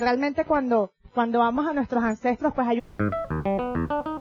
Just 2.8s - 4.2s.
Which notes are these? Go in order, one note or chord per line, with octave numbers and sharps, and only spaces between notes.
G#2
E5
D#2
G3
B3
E2
D4
D#4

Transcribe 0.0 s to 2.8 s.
realmente cuando cuando vamos a nuestros ancestros, pues hay